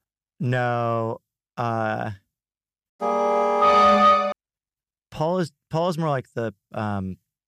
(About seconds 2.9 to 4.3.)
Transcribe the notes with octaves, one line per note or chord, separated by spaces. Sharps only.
G3 A#3 G#4
G#3 D5 F#5 D#6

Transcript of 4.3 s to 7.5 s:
Paul is Paul is more like the um,